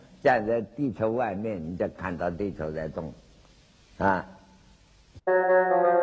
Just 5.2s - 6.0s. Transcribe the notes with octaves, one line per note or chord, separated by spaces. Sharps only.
F#3
F#3
F3
F3